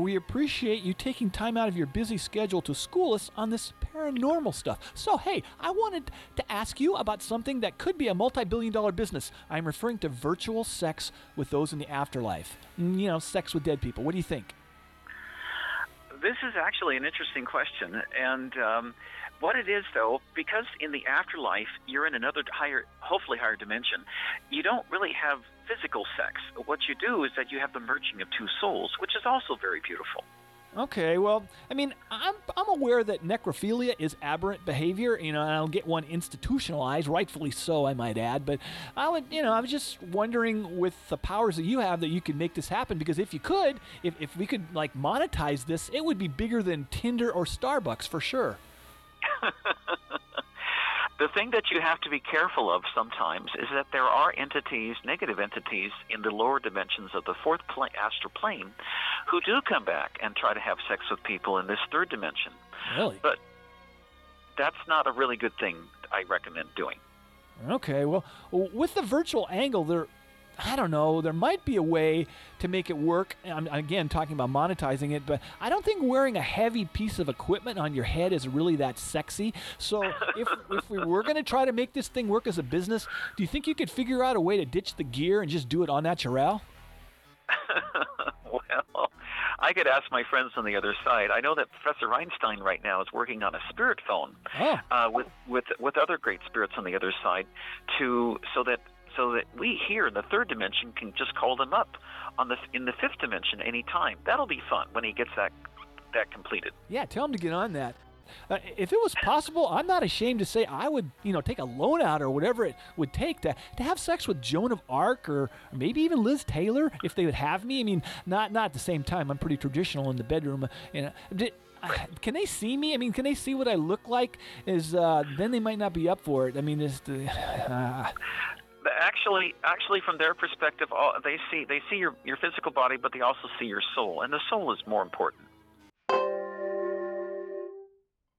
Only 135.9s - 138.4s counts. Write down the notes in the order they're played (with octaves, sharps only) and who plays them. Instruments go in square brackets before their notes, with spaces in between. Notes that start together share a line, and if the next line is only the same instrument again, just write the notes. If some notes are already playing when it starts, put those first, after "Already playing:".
[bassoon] G3 [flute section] F4 D5 D#5 [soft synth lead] G4 [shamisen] C5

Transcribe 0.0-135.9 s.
We appreciate you taking time out of your busy schedule to school us on this paranormal stuff. So, hey, I wanted to ask you about something that could be a multi billion dollar business. I'm referring to virtual sex with those in the afterlife. Mm, You know, sex with dead people. What do you think? This is actually an interesting question, and um, what it is, though, because in the afterlife you're in another higher, hopefully higher dimension, you don't really have physical sex. What you do is that you have the merging of two souls, which is also very beautiful. Okay, well, I mean, I'm, I'm aware that necrophilia is aberrant behavior, you know, and I'll get one institutionalized, rightfully so, I might add. But I would, you know, I was just wondering with the powers that you have that you could make this happen because if you could, if, if we could, like, monetize this, it would be bigger than Tinder or Starbucks for sure. The thing that you have to be careful of sometimes is that there are entities, negative entities, in the lower dimensions of the fourth astral plane who do come back and try to have sex with people in this third dimension. Really? But that's not a really good thing I recommend doing. Okay, well, with the virtual angle, there, I don't know, there might be a way to make it work. I'm again talking about monetizing it, but I don't think wearing a heavy piece of equipment on your head is really that sexy. So if if we were going to try to make this thing work as a business, do you think you could figure out a way to ditch the gear and just do it on natural? well, I could ask my friends on the other side. I know that Professor Einstein right now is working on a spirit phone Oh. uh, with with with other great spirits on the other side, to so that so that we here in the third dimension can just call them up on the in the fifth dimension anytime. That'll be fun when he gets that that completed. Yeah, tell him to get on that. Uh, if it was possible, I'm not ashamed to say I would, you know, take a loan out or whatever it would take to, to have sex with Joan of Arc or maybe even Liz Taylor if they would have me. I mean, not not at the same time. I'm pretty traditional in the bedroom. You know, Did- uh, can they see me? I mean, can they see what I look like? Is uh, then they might not be up for it. I mean, But Actually, actually, from their perspective, all, they see they see your your physical body, but they also see your soul, and the soul is more important.